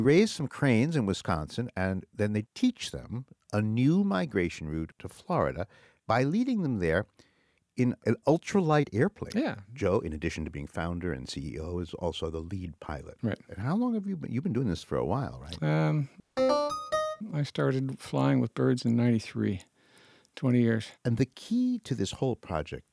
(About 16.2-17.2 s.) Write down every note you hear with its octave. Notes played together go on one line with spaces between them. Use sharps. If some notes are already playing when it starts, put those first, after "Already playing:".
C4
D4
D#6
D#5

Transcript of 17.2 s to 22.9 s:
I started flying with birds in '93, 20 years, And the key to this whole project,